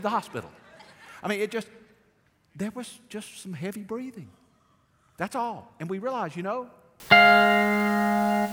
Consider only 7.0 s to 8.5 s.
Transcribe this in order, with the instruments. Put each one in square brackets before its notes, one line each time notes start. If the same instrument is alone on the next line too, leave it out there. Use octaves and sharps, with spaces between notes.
[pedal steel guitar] G#3 F5